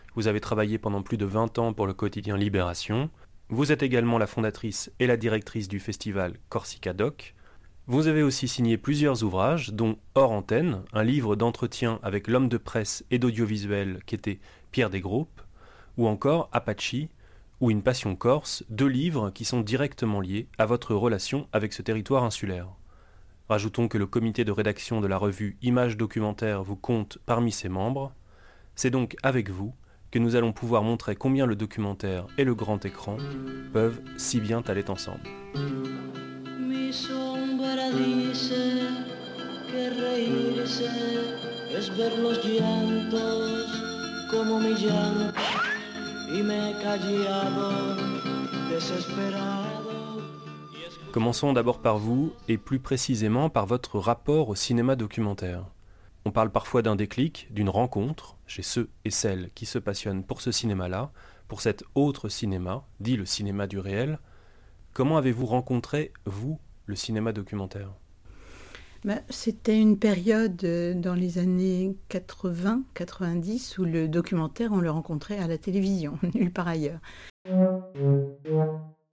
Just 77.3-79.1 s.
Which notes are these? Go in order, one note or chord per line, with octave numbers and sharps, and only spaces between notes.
F#3
C#3
D#3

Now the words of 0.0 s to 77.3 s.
Vous avez travaillé pendant plus de 20 ans pour le quotidien Libération. Vous êtes également la fondatrice et la directrice du festival Corsica Doc. Vous avez aussi signé plusieurs ouvrages, dont Hors antenne, un livre d'entretien avec l'homme de presse et d'audiovisuel qui était Pierre Desgroupes, ou encore Apache, ou Une passion corse, deux livres qui sont directement liés à votre relation avec ce territoire insulaire. Rajoutons que le comité de rédaction de la revue Images documentaires vous compte parmi ses membres. C'est donc avec vous que nous allons pouvoir montrer combien le documentaire et le grand écran peuvent si bien aller ensemble. Commençons d'abord par vous, et plus précisément par votre rapport au cinéma documentaire. On parle parfois d'un déclic, d'une rencontre, chez ceux et celles qui se passionnent pour ce cinéma-là, pour cet autre cinéma, dit le cinéma du réel. Comment avez-vous rencontré, vous, le cinéma documentaire bah, C'était une période euh, dans les années 80-90 où le documentaire, on le rencontrait à la télévision, nulle part ailleurs.